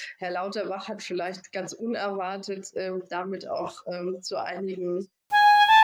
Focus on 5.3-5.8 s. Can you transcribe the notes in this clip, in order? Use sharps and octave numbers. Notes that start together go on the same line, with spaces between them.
G#5
A5